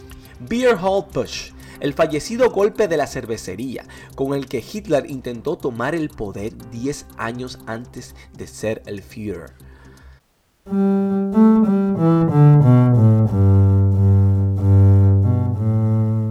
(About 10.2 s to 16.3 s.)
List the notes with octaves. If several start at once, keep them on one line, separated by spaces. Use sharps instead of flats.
G3
A3
G3
E3
D3
B2
A2
G2
G2
G2
B2
A2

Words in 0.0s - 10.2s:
Beer Hall Push, el fallecido golpe de la cervecería con el que Hitler intentó tomar el poder 10 años antes de ser el Führer.